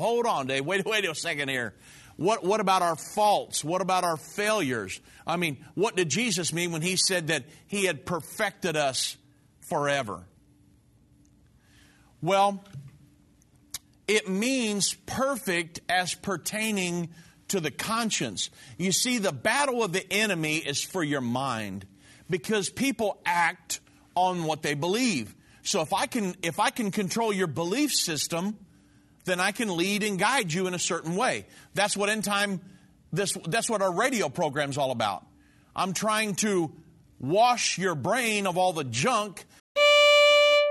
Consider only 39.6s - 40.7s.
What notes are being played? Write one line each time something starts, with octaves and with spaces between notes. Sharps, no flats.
D5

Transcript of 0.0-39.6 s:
hold on, Dave. Wait, wait a second here. What, what about our faults? What about our failures? I mean, what did Jesus mean when he said that he had perfected us forever? Well, it means perfect as pertaining to the conscience. You see, the battle of the enemy is for your mind because people act on what they believe. So if I can, if I can control your belief system, then I can lead and guide you in a certain way. That's what end time, this, that's what our radio program's all about. I'm trying to wash your brain of all the junk